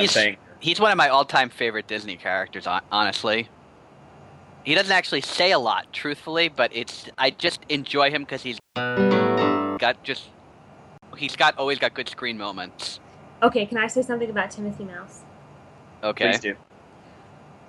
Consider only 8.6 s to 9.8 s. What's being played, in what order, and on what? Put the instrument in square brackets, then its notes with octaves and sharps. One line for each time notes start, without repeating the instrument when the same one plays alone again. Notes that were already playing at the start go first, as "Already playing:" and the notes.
[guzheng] B2
[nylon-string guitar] G3 B3
[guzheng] A2 F#3 E4
G2 A4 A#5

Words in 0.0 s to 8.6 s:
I'm saying. He's one of my all-time favorite Disney characters, honestly. He doesn't actually say a lot, truthfully, but it's I just enjoy him because he's